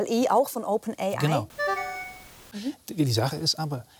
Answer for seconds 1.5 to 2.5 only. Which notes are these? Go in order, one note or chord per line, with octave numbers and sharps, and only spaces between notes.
D5
G4
F#5